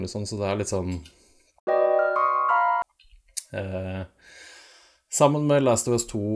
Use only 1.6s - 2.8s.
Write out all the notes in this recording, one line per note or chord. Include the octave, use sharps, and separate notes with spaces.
F#4 B4 D5 D#5 G5
F6
C6 C#6 D#6
F5 A#5 B5 F6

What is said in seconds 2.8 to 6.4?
eh, Sammen med Last of Us 2